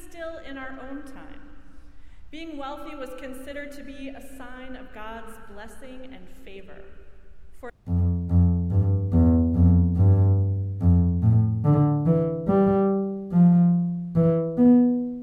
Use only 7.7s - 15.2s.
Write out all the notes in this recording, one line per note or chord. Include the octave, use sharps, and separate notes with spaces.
F2
F2
G2
E2
F2
G2
F2
A2
D3
E3
G3
F3
E3
B3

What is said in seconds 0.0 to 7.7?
still in our own time, being wealthy was considered to be a sign of God's blessing and favor for